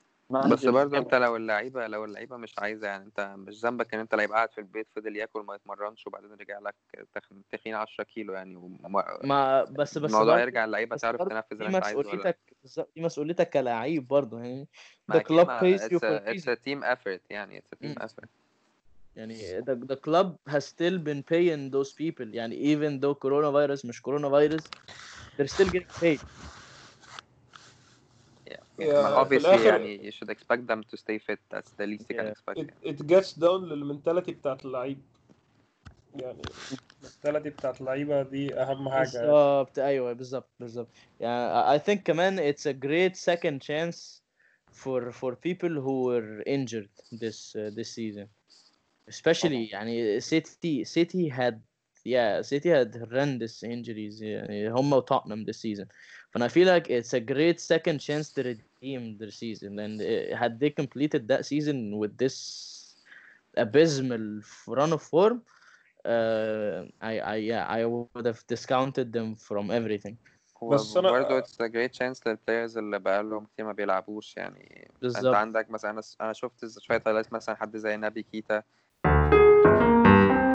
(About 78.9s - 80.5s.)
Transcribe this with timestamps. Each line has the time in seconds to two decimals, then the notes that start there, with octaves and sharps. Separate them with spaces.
79.04 D2
79.32 G#4
79.65 G1
79.80 A#3
80.05 G2
80.30 C4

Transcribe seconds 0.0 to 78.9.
بس برضه. انت لو اللعيبة لو اللعيبة مش عايزة يعني انت مش ذنبك ان انت لعيب قاعد في البيت فضل ياكل ما يتمرنش وبعدين رجع لك تخين 10 كيلو يعني وما- ما بس بس الموضوع يرجع اللعيبة بس تعرف تنفذ اللي انت مسؤوليتك دي مسؤوليتك كلاعب برضه يعني ما the أكيد club ما- pays you it's for a, it's reason. a team effort يعني it's a team مم. effort يعني the, the club has still been paying those people يعني even though coronavirus مش coronavirus they're still getting paid yeah. Yeah, ما في obviously الآخر- يعني you should expect them to stay fit that's the least you can Yeah. expect it, يعني. it gets down للمنتاليتي بتاعت اللعيب يعني المنتاليتي بتاعت اللعيبه دي اهم حاجه بالظبط ايوه بالظبط بالظبط يعني I think كمان it's a great second chance for for people who were injured this uh, this season especially يعني City City had yeah City had horrendous injuries يعني هم وتوتنهام this season and I feel like it's a great second chance to redeem their season and uh, had they completed that season with this abysmal run of form uh, I I yeah I would have discounted them from everything بس أنا- وبرضه it's a great chance للبلايرز اللي بقالهم كتير ما بيلعبوش يعني انت بالظبط. عندك مثلا انا انا شفت شويه هايلايتس مثلا حد زي نبي كيتا